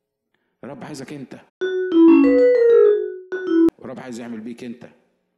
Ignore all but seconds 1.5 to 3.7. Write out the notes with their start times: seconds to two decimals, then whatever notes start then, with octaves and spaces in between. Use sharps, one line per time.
1.61 F#4
1.92 E4
2.08 C#4
2.24 B4
2.39 B4
2.55 A#4
2.70 G#4
2.85 F#4
3.32 F#4
3.47 E4